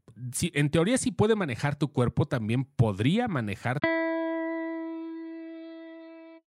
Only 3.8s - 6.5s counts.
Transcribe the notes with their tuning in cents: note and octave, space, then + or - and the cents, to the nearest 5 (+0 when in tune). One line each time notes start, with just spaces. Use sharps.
E4 -15